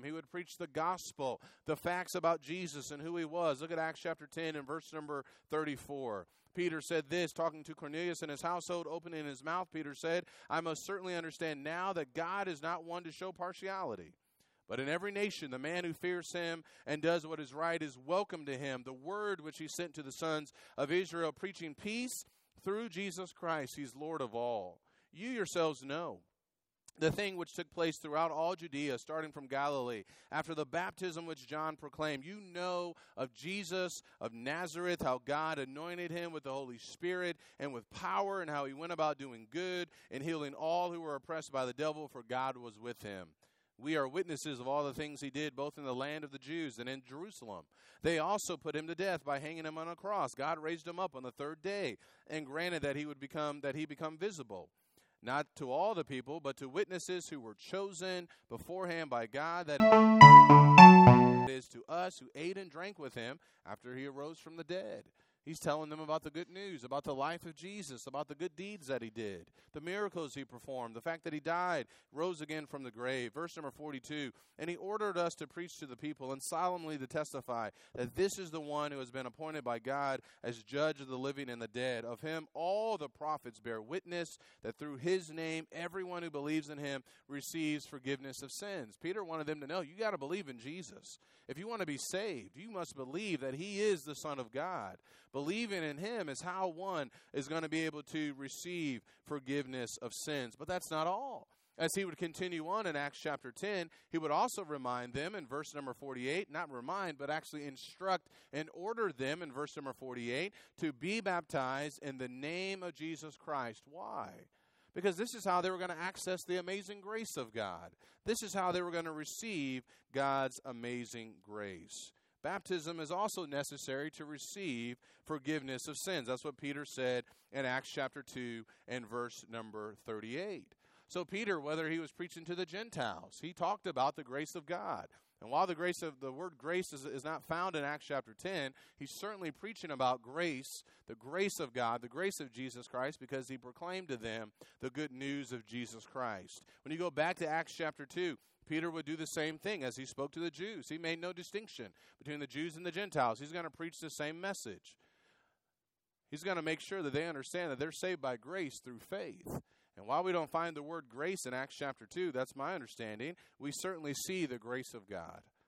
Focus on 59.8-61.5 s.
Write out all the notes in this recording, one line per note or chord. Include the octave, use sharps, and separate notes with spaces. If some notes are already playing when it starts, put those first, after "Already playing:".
Already playing: A3 E5
A3
D3 B5
D3
F#3 A5
B2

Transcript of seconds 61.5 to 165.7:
is, to us who ate and drank with him after he arose from the dead. He's telling them about the good news, about the life of Jesus, about the good deeds that he did, the miracles he performed, the fact that he died, rose again from the grave. Verse number 42 And he ordered us to preach to the people and solemnly to testify that this is the one who has been appointed by God as judge of the living and the dead. Of him all the prophets bear witness that through his name everyone who believes in him receives forgiveness of sins. Peter wanted them to know you got to believe in Jesus. If you want to be saved, you must believe that he is the Son of God. Believing in him is how one is going to be able to receive forgiveness of sins. But that's not all. As he would continue on in Acts chapter 10, he would also remind them in verse number 48, not remind, but actually instruct and order them in verse number 48 to be baptized in the name of Jesus Christ. Why? Because this is how they were going to access the amazing grace of God. This is how they were going to receive God's amazing grace. Baptism is also necessary to receive forgiveness of sins. That's what Peter said in Acts chapter 2 and verse number 38. So, Peter, whether he was preaching to the Gentiles, he talked about the grace of God. And while the grace of the word grace is, is not found in Acts chapter 10, he's certainly preaching about grace, the grace of God, the grace of Jesus Christ, because he proclaimed to them the good news of Jesus Christ. When you go back to Acts chapter 2, Peter would do the same thing as he spoke to the Jews. He made no distinction between the Jews and the Gentiles. He's going to preach the same message. He's going to make sure that they understand that they're saved by grace through faith. And while we don't find the word grace in Acts chapter 2, that's my understanding, we certainly see the grace of God.